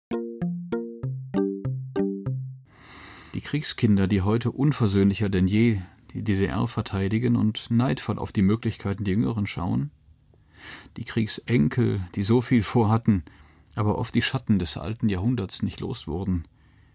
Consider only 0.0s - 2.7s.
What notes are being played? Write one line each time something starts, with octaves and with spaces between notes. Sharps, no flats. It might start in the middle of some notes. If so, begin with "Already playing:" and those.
A#3 F4 A#4
F3
A#3 F4 A#4
C3
G3 D4 G4
C3
G3 D4 G4
C3